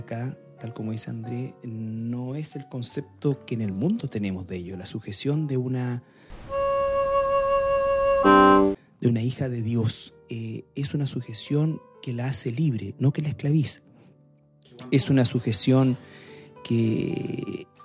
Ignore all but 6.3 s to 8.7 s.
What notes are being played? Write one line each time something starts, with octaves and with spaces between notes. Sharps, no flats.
C#5
G2 C4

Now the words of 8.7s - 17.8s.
de una hija de Dios eh, es una sujeción que la hace libre, no que la esclaviza. Es una sujeción que,